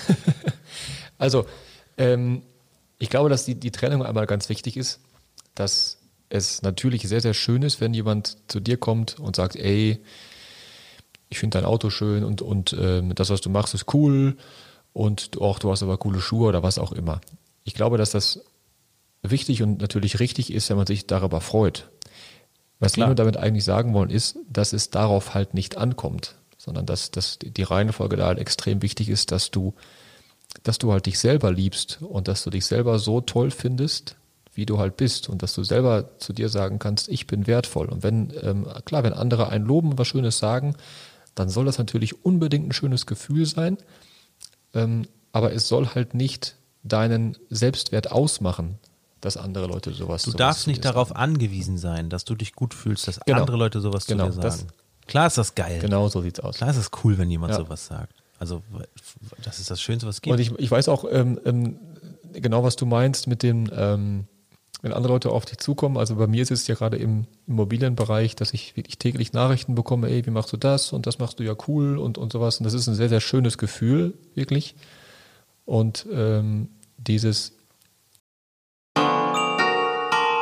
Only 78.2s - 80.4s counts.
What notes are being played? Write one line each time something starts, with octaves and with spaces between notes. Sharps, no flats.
D3 F3 B3 G#5 C#6
D#6 D7 F7
F#4 A#4
A#4 A5 C6 D6